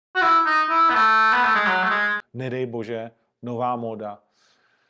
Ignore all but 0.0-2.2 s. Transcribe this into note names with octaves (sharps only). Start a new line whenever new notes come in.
F#4
E4
D#4
E4
B3
A3
B3
A3
G#3
F#3
A3
G#3